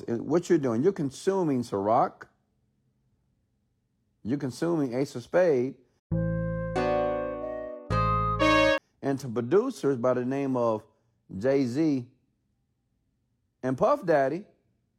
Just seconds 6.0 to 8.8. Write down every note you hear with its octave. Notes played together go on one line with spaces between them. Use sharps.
A1 E3 C5
B3 D4 F#4
D#5
A1 G#3 C5 D#6
D#4 C#5 D5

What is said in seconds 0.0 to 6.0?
What you're doing, you're consuming Ciroc. You're consuming Ace of Spade.